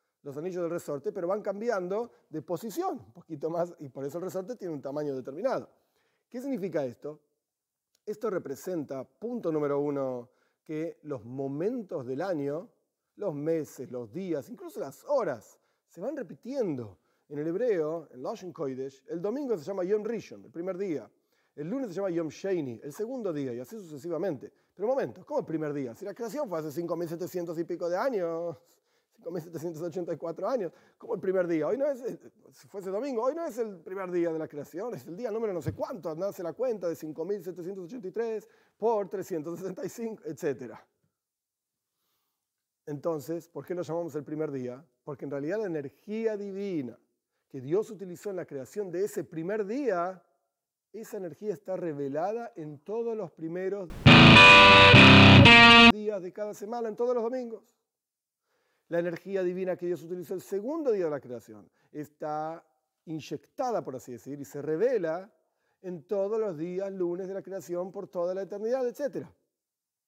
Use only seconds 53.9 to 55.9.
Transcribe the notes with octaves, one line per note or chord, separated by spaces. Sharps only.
E2 A2
B4 D5
G2 C3
A#3